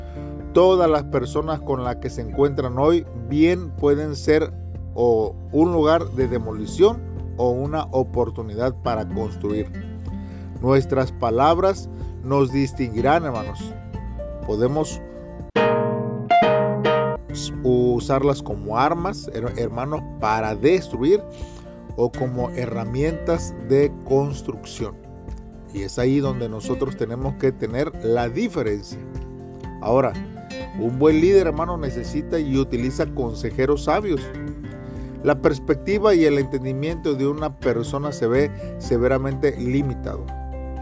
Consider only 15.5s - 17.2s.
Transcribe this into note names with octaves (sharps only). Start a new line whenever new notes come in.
C2 A#2 G#3 A#4 D#5
F5
C2 A#2 G#3 A#4 D#5
A#4 D#5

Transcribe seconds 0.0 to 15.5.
Todas las personas con las que se encuentran hoy bien pueden ser o un lugar de demolición o una oportunidad para construir. Nuestras palabras nos distinguirán, hermanos. Podemos